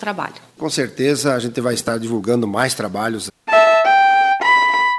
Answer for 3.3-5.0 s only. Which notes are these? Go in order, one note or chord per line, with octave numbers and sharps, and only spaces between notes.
E5 A5
G5
B5